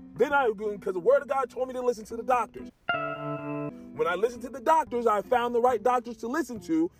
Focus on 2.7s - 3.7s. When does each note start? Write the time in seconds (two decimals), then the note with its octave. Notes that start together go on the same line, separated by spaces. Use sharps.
2.89 F5
2.94 D3 E5
3.16 D3
3.39 D3